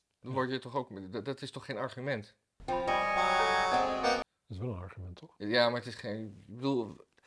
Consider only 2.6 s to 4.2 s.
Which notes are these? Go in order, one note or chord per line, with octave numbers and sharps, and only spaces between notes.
F3 C4 F4 G5 B5
G3 B4 D5 D#5 G#5 C#6
F#3 D5 G5
A4 C#5 A#5
G#3 C4 G#4 D5 D#5 F#5
A#3 B3 D#5 F#5 G5 D6